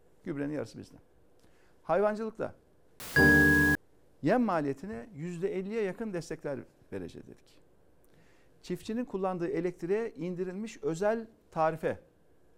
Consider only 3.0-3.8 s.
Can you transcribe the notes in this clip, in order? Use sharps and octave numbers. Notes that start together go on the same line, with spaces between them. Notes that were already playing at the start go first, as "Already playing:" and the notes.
D#2 D3 G3 A#3 G#6